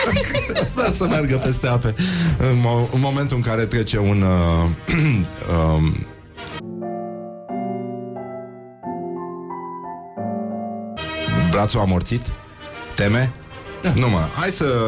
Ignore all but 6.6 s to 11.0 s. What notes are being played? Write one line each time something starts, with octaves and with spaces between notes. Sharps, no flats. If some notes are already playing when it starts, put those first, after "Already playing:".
Already playing: A2 F3
D5 F5
B2 G3 D5 F5
E5 G5
C3 F3 F5 A5
A5 C6
G5 B5
F5 A5
A2 G3 D5 F5
D5 F5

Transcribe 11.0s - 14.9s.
brațul amorțit teme da. nu mă, hai să,